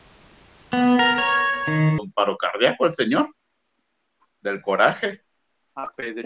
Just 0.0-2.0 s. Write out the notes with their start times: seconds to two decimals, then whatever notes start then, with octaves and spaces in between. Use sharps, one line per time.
0.73 B3
0.99 A#4
1.18 C#5
1.68 D#3